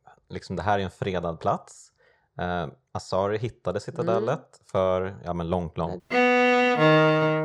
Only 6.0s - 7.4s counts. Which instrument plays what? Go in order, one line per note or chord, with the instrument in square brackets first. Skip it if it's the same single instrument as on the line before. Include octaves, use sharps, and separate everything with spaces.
[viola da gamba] B3
D#3